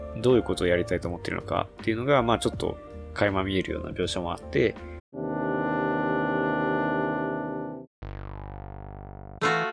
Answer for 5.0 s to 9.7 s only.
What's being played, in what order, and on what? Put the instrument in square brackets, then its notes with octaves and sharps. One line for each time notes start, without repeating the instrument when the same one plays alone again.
[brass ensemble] D#2 C3 E3 D4
[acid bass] G1
[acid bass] E3 [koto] A3 F4 F#4